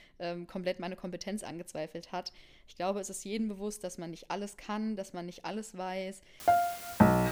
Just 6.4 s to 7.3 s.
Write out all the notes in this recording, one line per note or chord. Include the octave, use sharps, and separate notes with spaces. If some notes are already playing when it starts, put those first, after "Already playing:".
F5
B1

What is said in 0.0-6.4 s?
ähm, komplett meine Kompetenz angezweifelt hat. Ich glaube, es ist jedem bewusst, dass man nicht alles kann, dass man nicht alles weiß,